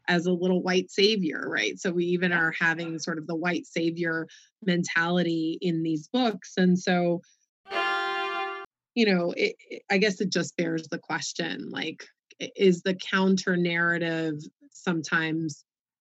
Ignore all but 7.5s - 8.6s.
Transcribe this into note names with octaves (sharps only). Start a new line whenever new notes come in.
F4 G4